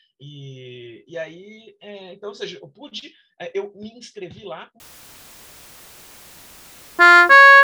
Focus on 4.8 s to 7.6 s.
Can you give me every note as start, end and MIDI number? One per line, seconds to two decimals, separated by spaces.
7.00 7.22 65
7.30 7.61 73